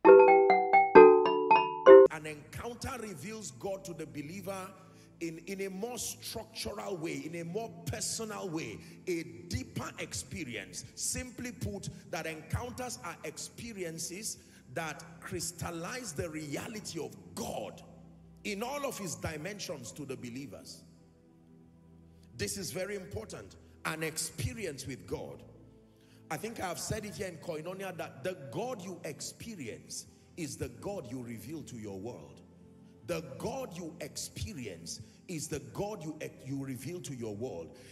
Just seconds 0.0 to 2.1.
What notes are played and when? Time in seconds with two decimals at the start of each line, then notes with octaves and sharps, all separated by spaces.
0.05 E4 G4 B4 A5
0.19 A5
0.28 G5
0.50 F#5
0.73 G5
0.95 D4 F#4 A4 A5
1.26 B5
1.51 A5
1.56 B5
1.86 E4 G4 C5 C6